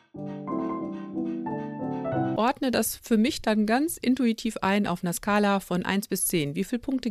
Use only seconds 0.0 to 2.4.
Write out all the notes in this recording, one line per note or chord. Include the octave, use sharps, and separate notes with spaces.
D3 G3 D4
F#3 A3 C4 E4 C6
C6
C6
E3 G3 D4
E3 G3 B3 E4
D3 A3 D4 A5
D3 F#3 C4
E5
C3 G3 C4 E4 F#5